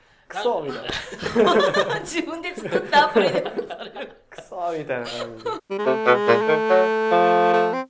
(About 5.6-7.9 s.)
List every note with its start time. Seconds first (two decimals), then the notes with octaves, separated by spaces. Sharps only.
5.71 G3
5.79 G#3
5.85 C3 A3
6.06 B2
6.14 G#3
6.27 A#2
6.42 A3
6.48 D#3
6.70 F#3
7.12 F3
7.53 A3
7.73 C4